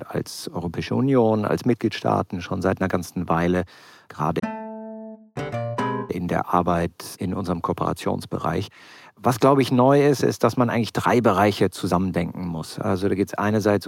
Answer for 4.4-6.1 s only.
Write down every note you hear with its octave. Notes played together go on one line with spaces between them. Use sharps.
A3
C2 D3
A#2 D5
B2 G#3 C4 G4 B5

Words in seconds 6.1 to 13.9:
in der Arbeit in unserem Kooperationsbereich. Was, glaube ich, neu ist, ist, dass man eigentlich drei Bereiche zusammendenken muss. Also da geht es einerseits